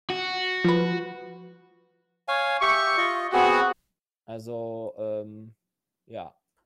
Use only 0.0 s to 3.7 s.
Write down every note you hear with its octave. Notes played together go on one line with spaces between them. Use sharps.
F#4
F3 B4
C#5 F5 G#5
G4 E5 C#6
F4 D#5
B3 C4 F#4 G#4